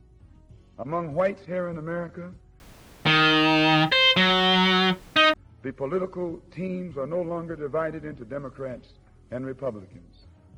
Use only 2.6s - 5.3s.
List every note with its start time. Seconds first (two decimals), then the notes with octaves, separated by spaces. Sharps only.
3.06 D#3
3.92 C5
4.17 F#3
5.16 D#4